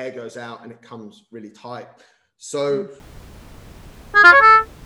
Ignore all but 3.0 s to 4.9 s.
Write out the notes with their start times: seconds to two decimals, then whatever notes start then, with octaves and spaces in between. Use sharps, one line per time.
4.15 G#4
4.24 F4
4.33 C#5
4.41 A4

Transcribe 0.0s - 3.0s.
air goes out and it comes really tight so